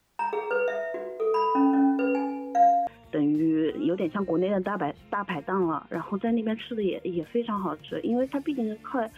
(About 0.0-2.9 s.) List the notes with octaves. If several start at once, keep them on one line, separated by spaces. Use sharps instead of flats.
A#5
G#4
B4
E5
F#4
A4
B5
C#4
C#4
B4
G#5
F5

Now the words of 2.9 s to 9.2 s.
等于有点像国内的大排大排档了，然后在那边吃的也也非常好吃，因为它毕竟是靠